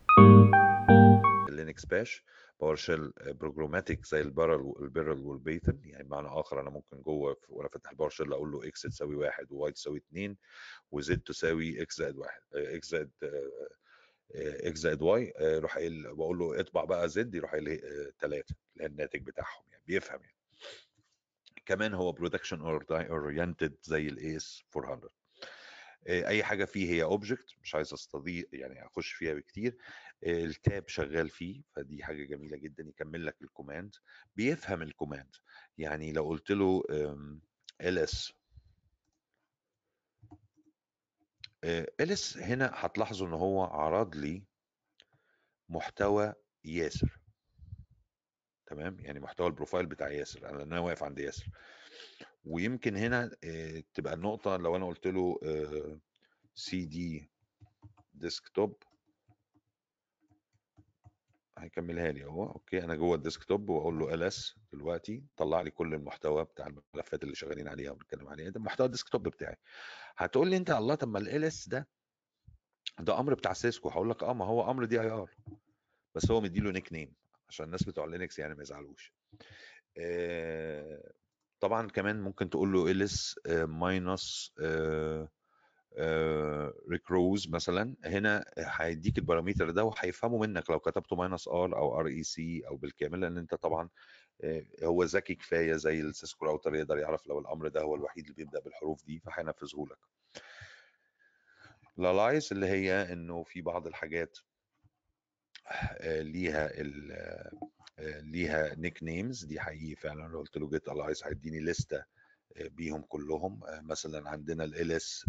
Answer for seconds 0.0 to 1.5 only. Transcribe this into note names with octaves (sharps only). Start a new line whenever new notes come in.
D#6
G#2 G3 A#3 C#6
G5
G#2 G3 A#3 G5
C#6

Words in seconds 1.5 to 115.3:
ال Linux Bash PowerShell programmatic زي ال Perl ال Perl وال Python يعني بمعنى آخر أنا ممكن جوه وأنا فاتح ال PowerShell أقول له X تساوي واحد و Y تساوي اثنين وزد تساوي إكس زائد واحد إكس زائد إكس زائد واي يروح قايل بقول له اطبع بقى Z يروح قايل ثلاثة اللي هي الناتج بتاعهم يعني بيفهم يعني. كمان هو production oriented زي ال AS 400 أي حاجة فيه هي اوبجكت مش عايز أستضيف يعني أخش فيها بكتير. التاب شغال فيه فدي حاجة جميلة جدا يكمل لك الكوماند بيفهم الكوماند يعني لو قلت له ls إليس هنا هتلاحظوا إن هو عرض لي محتوى ياسر. تمام؟ يعني محتوى البروفايل بتاع ياسر أنا أنا واقف عند ياسر. ويمكن هنا تبقى النقطة لو أنا قلت له cd desktop هيكملها لي اهو. okay أنا جوه ال desktop وأقول له ls دلوقتي طلع لي كل المحتوى بتاع الملفات اللي شغالين عليها وبنتكلم عليها. ده محتوى ال desktop بتاعي. هتقول لي أنت الله طب ما ls ده ده أمر بتاع Cisco. هقول لك آه ما هو أمر dir بس هو مديله nickname عشان الناس بتوع Linux يعني ما يزعلوش. آه طبعا كمان ممكن تقول له ls minus recurse مثلا هنا هيديك ال parameter ده وهيفهمه منك لو كتبته minus r أو r e c أو بالكامل لأن أنت طبعا هو ذكي كفاية زي ال Cisco router يقدر يعرف لو الأمر ده هو الوحيد اللي بيبدأ بالحروف دي فهينفذه لك. ل alias اللي هي إنه في بعض الحاجات ليها ليها nicknames دي حقيقي فعلا لو قلت له get alias هيديني لسته بيهم كلهم. مثلا عندنا ls